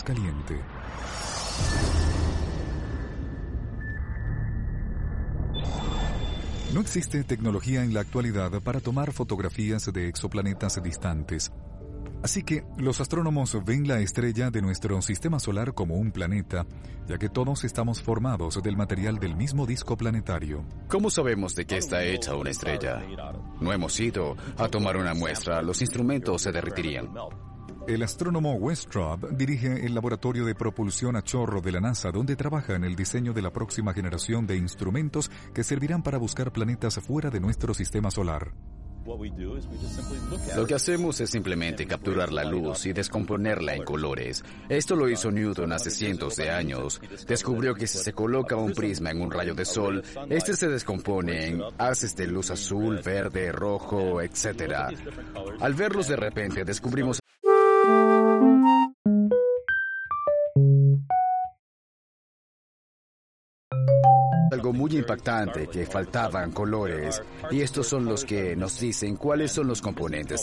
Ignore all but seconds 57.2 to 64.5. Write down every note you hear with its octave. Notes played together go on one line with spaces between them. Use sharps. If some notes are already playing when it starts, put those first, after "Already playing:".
G4 A4
A3
C4
A#5
G#3
B4
G6
D6
D5
C#3
F#5
C3
C#5
G5
E3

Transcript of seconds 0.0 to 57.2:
caliente. No existe tecnología en la actualidad para tomar fotografías de exoplanetas distantes. Así que los astrónomos ven la estrella de nuestro sistema solar como un planeta, ya que todos estamos formados del material del mismo disco planetario. ¿Cómo sabemos de qué está hecha una estrella? No hemos ido a tomar una muestra, los instrumentos se derretirían. El astrónomo Wes dirige el laboratorio de propulsión a chorro de la NASA, donde trabaja en el diseño de la próxima generación de instrumentos que servirán para buscar planetas fuera de nuestro sistema solar. Lo que hacemos es simplemente capturar la luz y descomponerla en colores. Esto lo hizo Newton hace cientos de años. Descubrió que si se coloca un prisma en un rayo de sol, este se descompone en haces de luz azul, verde, rojo, etc. Al verlos de repente descubrimos